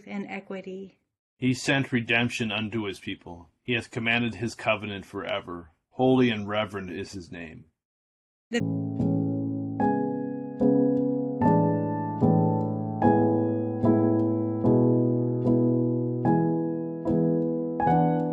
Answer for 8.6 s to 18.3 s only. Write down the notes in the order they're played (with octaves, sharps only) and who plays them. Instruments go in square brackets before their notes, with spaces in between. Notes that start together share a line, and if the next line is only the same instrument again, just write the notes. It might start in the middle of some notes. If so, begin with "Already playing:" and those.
Already playing: [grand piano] A2 E3 G#3 C#4
A2 E3 G#3 C#4
C#3 G#3 B3 G#5
C#3 G#3 B3
A2 E3 G#3 D4 A5
A2 E3 G#3 D4
A2 G#3 B3 E4 G#5
A2 G#3 B3 E4
B2 G#3 B3 E4
B2 G#3 B3 E4
E3 G#3 B3 E4 G#5
E3 G#3 B3 E4
G#5
E3 B3 D4 F#5